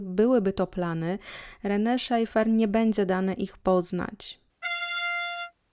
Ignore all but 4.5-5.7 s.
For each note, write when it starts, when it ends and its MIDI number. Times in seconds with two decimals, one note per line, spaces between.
4.63 5.43 77